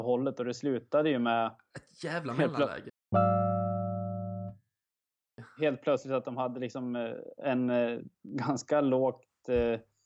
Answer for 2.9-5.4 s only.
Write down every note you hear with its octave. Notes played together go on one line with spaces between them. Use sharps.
G#2 F#3 D5 F5 E6